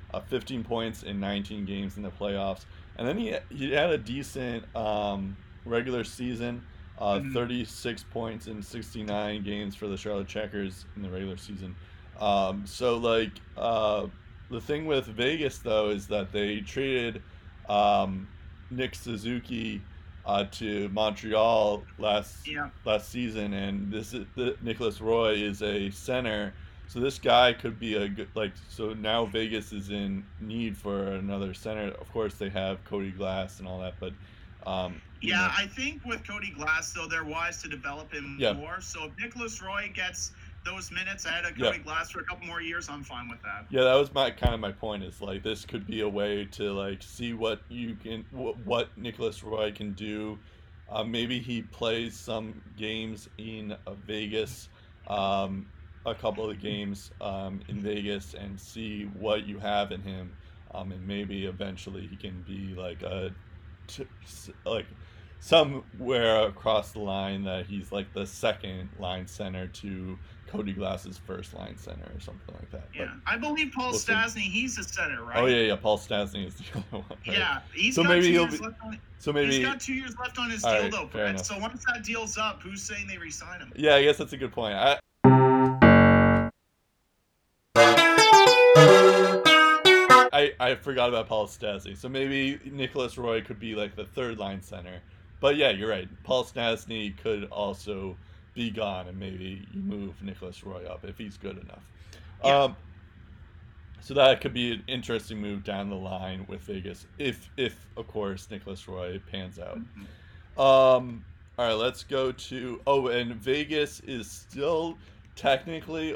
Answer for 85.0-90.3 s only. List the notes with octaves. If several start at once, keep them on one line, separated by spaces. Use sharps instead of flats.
C3
F#1
A2
E4
A4
G4
B4
D3
F#3
D#4
F#4
B3